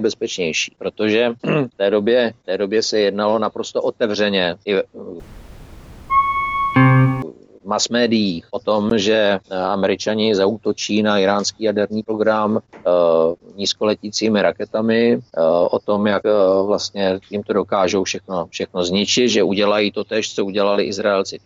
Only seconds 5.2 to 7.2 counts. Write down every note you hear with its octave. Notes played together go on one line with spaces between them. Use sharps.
C#6
C3